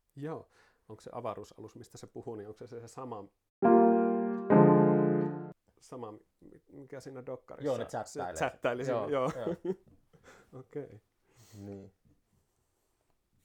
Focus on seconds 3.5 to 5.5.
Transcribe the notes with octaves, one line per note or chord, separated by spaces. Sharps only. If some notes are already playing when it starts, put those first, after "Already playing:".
G3 A#3 F4
D3 F3 G#3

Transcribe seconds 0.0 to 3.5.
Joo. Onko se avaruusalus, mistä se puhuu, niin onko se se sama,